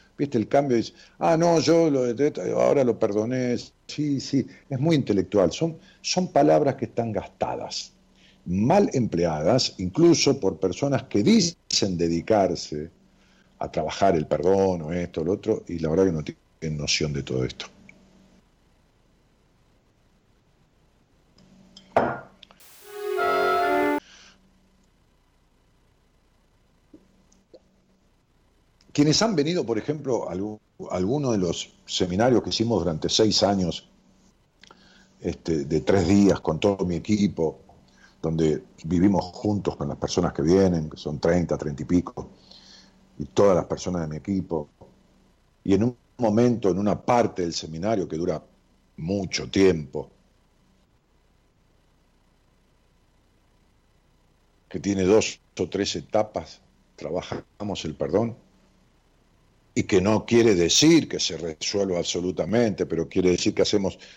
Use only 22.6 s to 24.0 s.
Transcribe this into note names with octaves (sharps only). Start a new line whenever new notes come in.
F#4 G#4
F#2 E5 F5
D4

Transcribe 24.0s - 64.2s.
Quienes han venido, por ejemplo, a alguno de los seminarios que hicimos durante seis años, este, de tres días con todo mi equipo, donde vivimos juntos con las personas que vienen, que son 30, 30 y pico, y todas las personas de mi equipo, y en un momento, en una parte del seminario que dura mucho tiempo, que tiene dos o tres etapas, trabajamos el perdón, y que no quiere decir que se resuelva absolutamente, pero quiere decir que hacemos